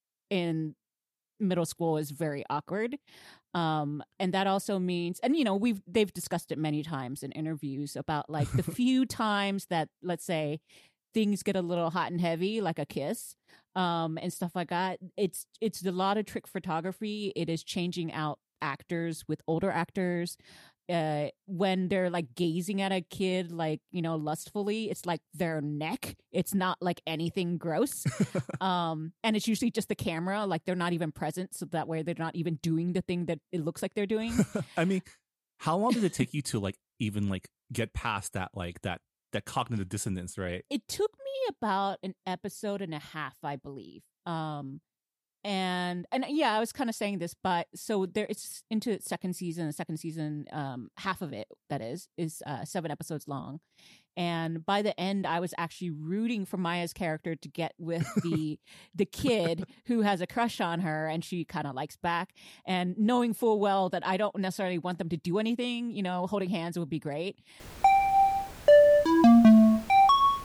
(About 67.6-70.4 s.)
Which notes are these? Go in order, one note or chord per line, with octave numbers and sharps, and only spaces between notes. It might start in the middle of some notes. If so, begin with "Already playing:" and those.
G5
D5
E4
A#3
A3
G5
C#6